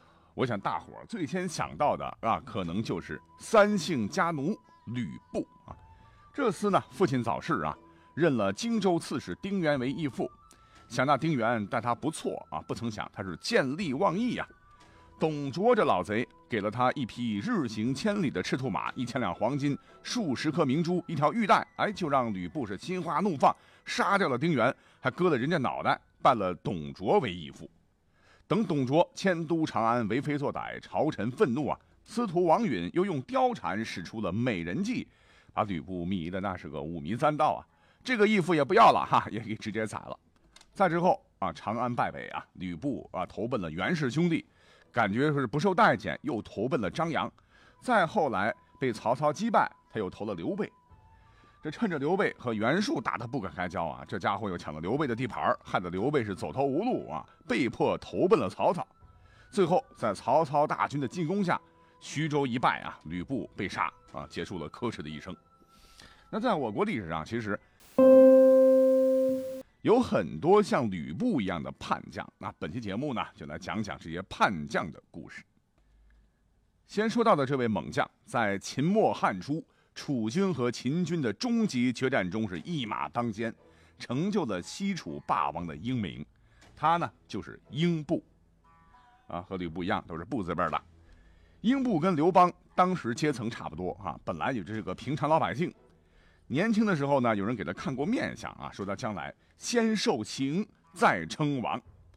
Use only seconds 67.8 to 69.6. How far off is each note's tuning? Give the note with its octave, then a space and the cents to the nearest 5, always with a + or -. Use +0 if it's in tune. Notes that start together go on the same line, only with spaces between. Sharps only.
C4 +5 C5 +5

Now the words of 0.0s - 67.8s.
我想大伙最先想到的啊，可能就是三姓家奴吕布啊。这厮呢，父亲早逝啊，认了荆州刺史丁原为义父，想那丁原待他不错啊，不曾想他是见利忘义呀。董卓这老贼给了他一匹日行千里的赤兔马，一千两黄金，数十颗明珠，一条玉带，哎，就让吕布是心花怒放，杀掉了丁原，还割了人家脑袋，拜了董卓为义父。等董卓迁都长安，为非作歹，朝臣愤怒啊！司徒王允又用貂蝉使出了美人计，把吕布迷的那是个五迷三道啊！这个义父也不要了哈，也给直接宰了。再之后啊，长安败北啊，吕布啊投奔了袁氏兄弟。感觉是不受待见，又投奔了张扬，再后来被曹操击败，他又投了刘备。这趁着刘备和袁术打得不可开交啊，这家伙又抢了刘备的地盘，害得刘备是走投无路啊，被迫投奔了曹操。最后在曹操大军的进攻下，徐州一败啊，吕布被杀啊，结束了可耻的一生。那在我国历史上，其实